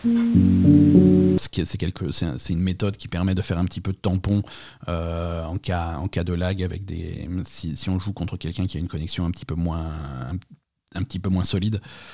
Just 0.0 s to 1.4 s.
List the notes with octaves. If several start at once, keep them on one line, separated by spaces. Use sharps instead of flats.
A#3
F#2
D3
F#3